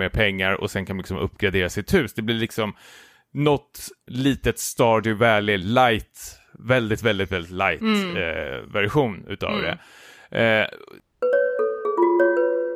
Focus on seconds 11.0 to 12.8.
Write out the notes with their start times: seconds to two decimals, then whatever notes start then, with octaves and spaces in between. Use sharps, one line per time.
11.22 B4
11.33 C#5
11.59 A4
11.85 G#4
11.97 F4
12.02 F#4
12.20 C#5
12.37 B4